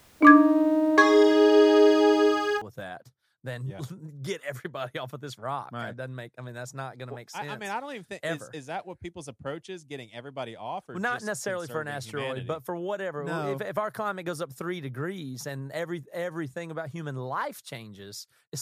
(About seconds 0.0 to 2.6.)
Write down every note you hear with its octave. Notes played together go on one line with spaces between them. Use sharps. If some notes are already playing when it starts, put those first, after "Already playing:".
D4 D#4 D6 G#6
G#4 C#6 G#6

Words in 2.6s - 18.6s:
with that than Yeah. get everybody off of this rock. Right. That doesn't make. I mean, that's not going to Well, make sense. I mean, I don't even think is, ever. is that what people's approach is, getting everybody off, or Well, not necessarily for an asteroid, humanity? but for whatever. No. If, if our climate goes up three degrees and every everything about human life changes, it's